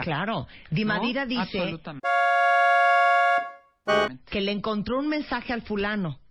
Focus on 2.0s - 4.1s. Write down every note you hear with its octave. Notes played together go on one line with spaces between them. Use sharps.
C#5 F5
D2 G#3 G4 D#5 C#6 F#6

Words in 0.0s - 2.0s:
Claro. Dimadira ¿No? dice